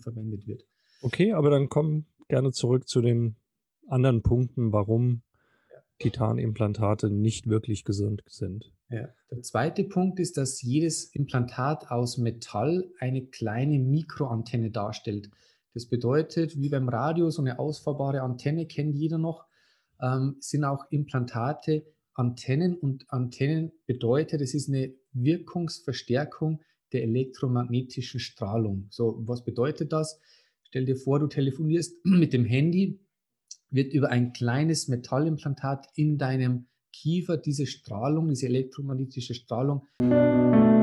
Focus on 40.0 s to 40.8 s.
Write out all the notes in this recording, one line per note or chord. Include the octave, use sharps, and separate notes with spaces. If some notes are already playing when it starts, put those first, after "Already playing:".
Already playing: B2
D4
B2
A3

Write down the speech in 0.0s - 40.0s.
verwendet wird. Okay, aber dann komm gerne zurück zu den anderen Punkten, warum Titanimplantate nicht wirklich gesund sind. Ja. Der zweite Punkt ist, dass jedes Implantat aus Metall eine kleine Mikroantenne darstellt. Das bedeutet, wie beim Radio, so eine ausfahrbare Antenne kennt jeder noch, ähm, sind auch Implantate Antennen und Antennen bedeutet, es ist eine Wirkungsverstärkung der elektromagnetischen Strahlung. So, was bedeutet das? Stell dir vor, du telefonierst mit dem Handy wird über ein kleines Metallimplantat in deinem Kiefer diese Strahlung, diese elektromagnetische Strahlung